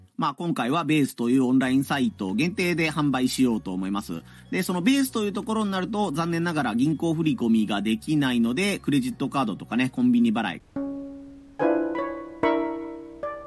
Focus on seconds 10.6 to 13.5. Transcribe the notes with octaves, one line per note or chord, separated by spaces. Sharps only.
C#4
D4 E4 F4 B4 C5 G#5
C#5 B5
D4 E4 A#4 E5 B5 C#6
D5